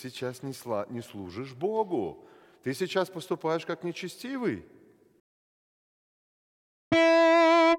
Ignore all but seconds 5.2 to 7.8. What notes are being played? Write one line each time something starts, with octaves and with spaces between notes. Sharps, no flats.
E4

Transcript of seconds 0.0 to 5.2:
сейчас не, сла, не служишь Богу, ты сейчас поступаешь как нечестивый,